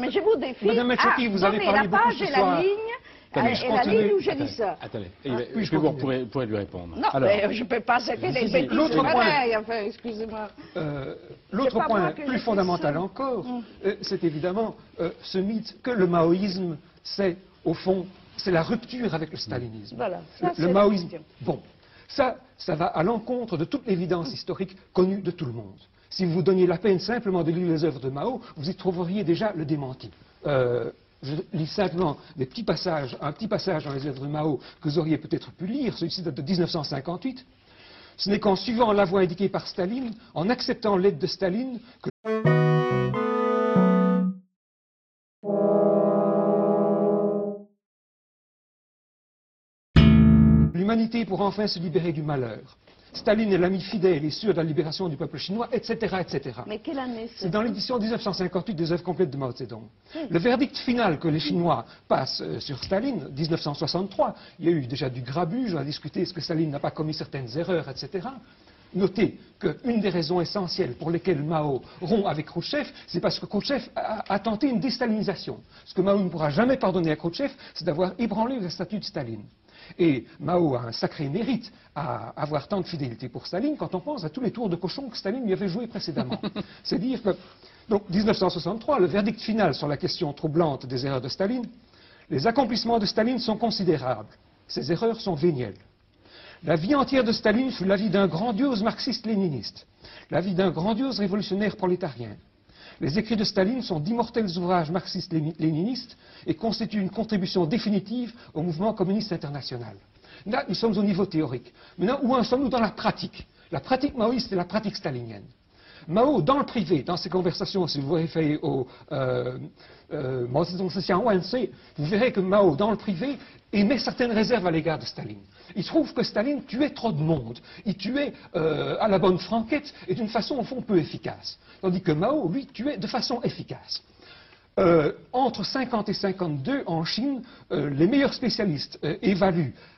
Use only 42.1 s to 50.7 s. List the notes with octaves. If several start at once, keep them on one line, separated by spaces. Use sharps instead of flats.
A3
D#3 B3 F#4 D#5
C2
A3 B3 C6
F#3
E3 G3 G#3
A1 D#2 C3 A3